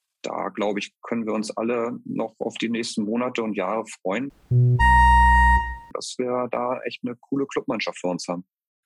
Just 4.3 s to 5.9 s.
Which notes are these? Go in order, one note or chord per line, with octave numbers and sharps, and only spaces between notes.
B2
B1 A#5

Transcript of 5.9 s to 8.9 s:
dass wir da echt eine coole Clubmannschaft für uns haben.